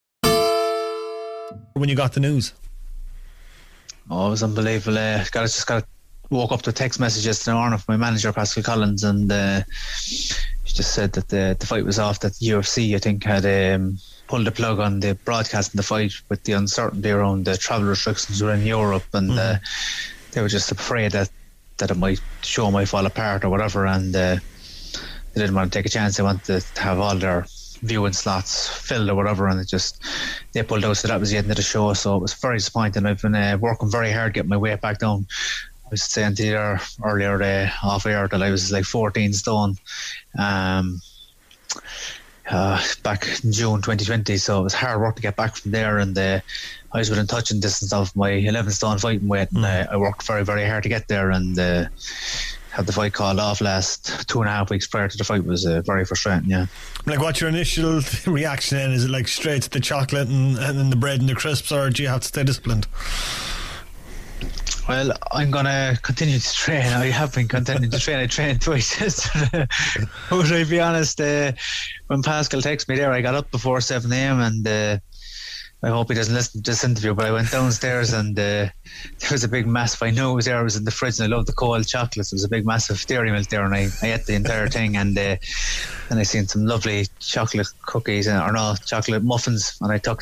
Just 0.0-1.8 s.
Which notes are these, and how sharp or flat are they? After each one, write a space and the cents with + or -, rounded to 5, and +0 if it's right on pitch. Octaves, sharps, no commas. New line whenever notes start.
E4 +45 A4 +0 D6 +0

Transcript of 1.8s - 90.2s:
when you got the news? Oh, it was unbelievable. Uh, got just got woke up to text messages to morning from my manager Pascal Collins, and uh, just said that the the fight was off. That UFC, I think, had. Um, pulled the plug on the broadcasting the fight with the uncertainty around the travel restrictions in Europe, and mm. uh, they were just afraid that that it might show might fall apart or whatever, and uh, they didn't want to take a chance. They wanted to have all their viewing slots filled or whatever, and it just they pulled out. So that was the end of the show. So it was very disappointing. I've been uh, working very hard getting my weight back down. I was saying to you earlier uh, off air that I was like 14 stone. Um, uh, back in June 2020. So it was hard work to get back from there. And uh, I was within touching distance of my 11 stone fighting weight. And uh, I worked very, very hard to get there. And uh, had the fight called off last two and a half weeks prior to the fight was uh, very frustrating. Yeah. Like, what's your initial reaction? Then? Is it like straight to the chocolate and, and then the bread and the crisps, or do you have to stay disciplined? Well, I'm going to continue to train. I have been continuing to train. I trained twice yesterday. but to be honest, uh, when Pascal texted me there, I got up before 7 a.m. and uh, I hope he doesn't listen to this interview, but I went downstairs and uh, there was a big massive. I knew it was there. I was in the fridge and I love the cold chocolates. There was a big massive dairy milk there, and I, I ate the entire thing. And uh, then I seen some lovely chocolate cookies and, or no chocolate muffins, and I tucked